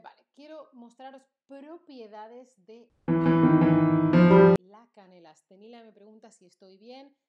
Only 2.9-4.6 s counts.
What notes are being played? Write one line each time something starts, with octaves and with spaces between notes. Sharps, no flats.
E3
E3
D#3
E3
F3
G3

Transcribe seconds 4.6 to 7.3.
la canela. Stenila me pregunta si estoy bien.